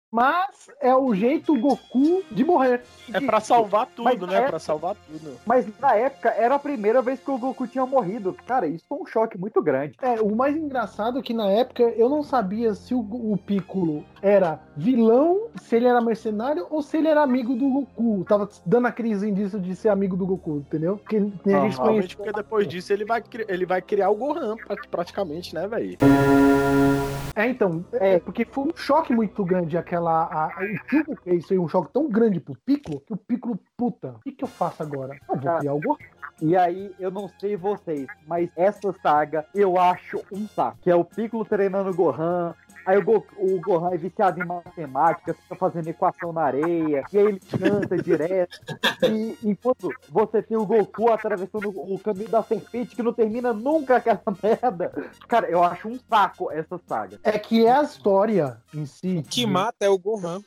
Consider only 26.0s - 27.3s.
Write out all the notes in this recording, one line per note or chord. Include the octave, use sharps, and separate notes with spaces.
C#3